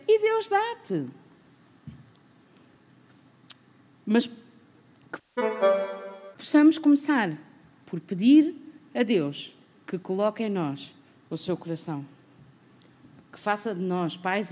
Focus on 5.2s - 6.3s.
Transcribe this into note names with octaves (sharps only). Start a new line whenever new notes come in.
B3
A3
G3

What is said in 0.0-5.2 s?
e Deus dá-te. Mas que